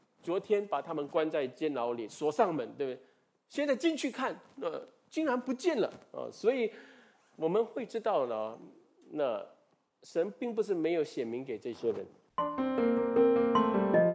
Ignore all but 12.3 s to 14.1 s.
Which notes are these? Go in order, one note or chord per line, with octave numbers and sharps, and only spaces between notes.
D4 C6
C4
A#3 A#4
A#3
C4 A#4
A#3
A3 C6
G3
F3 D#5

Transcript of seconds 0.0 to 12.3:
昨天把他们关在监牢里，锁上门，对不对？现在进去看，呃，竟然不见了啊！所以我们会知道了。那神并不是没有显明给这些人，